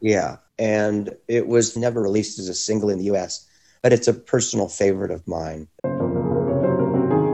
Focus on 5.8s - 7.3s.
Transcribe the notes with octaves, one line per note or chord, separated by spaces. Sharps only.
F#1 C5
F2 A#4
F#1 A#4
G#4
F#1 A#4
C3 C#5
F#3 C5
C3 A#4
C4 F#4
D#3 G#4